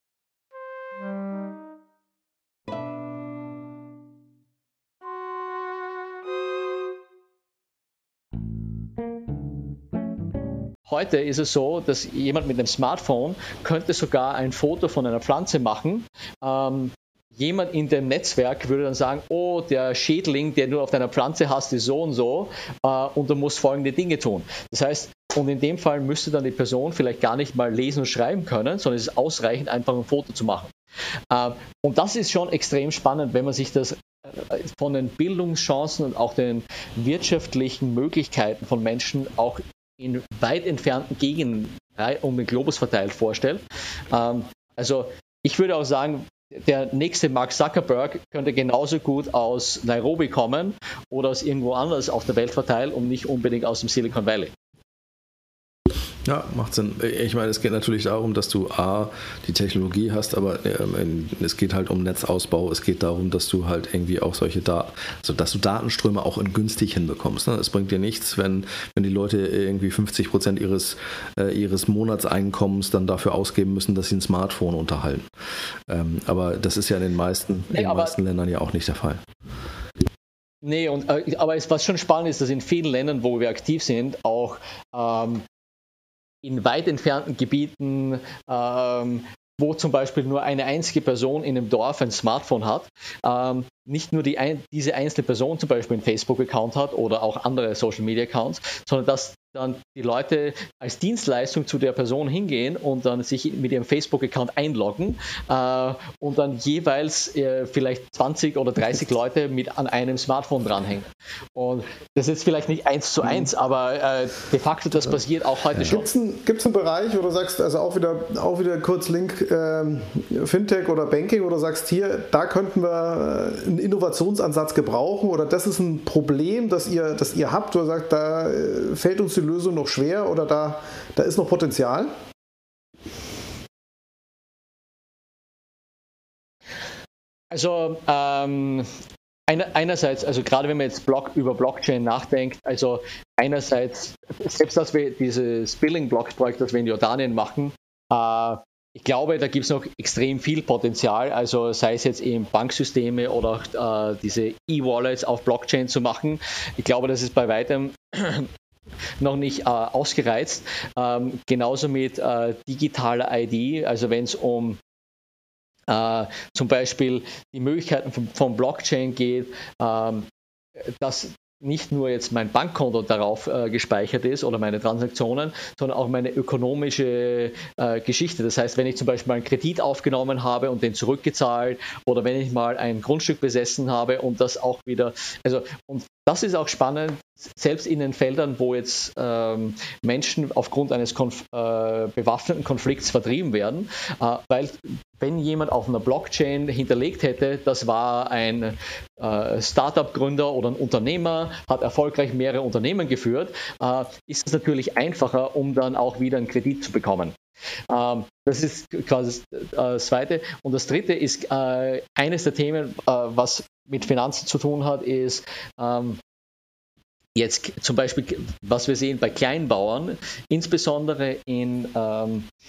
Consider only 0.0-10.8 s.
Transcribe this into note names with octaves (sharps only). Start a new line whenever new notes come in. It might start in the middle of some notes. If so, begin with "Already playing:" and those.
C5
G3
D#4
B2 D4 B4 E5
F#4 C6
F#4 C5 D#6
A1
A#3
C#2 D3 E3
F3 A3 B3 C#4
G2 E3
C#2 A2 G3 C#4